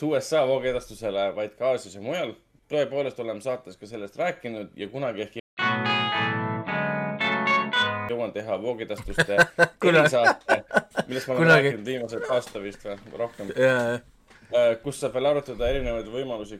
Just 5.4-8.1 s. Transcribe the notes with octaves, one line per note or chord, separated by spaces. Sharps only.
B1 A2 F#3 B3 F#4
G#4
B1 A2 E3 A3
F#2 D3 G#3 B3
C#2 C#3 F#3 A3 A4
C#5
G#2 G#3 B3 B4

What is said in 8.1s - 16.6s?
jõuan teha voogedastuste erisaate, millest ma olen kunagi. rääkinud viimased aasta vist või rohkem yeah.. Äh, kus saab veel arutada erinevaid võimalusi,